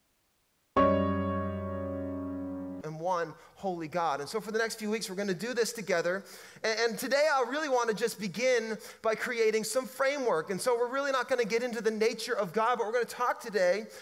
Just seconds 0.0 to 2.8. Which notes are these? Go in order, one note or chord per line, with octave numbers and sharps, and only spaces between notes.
F#2 G3 C#5 D#5 C#6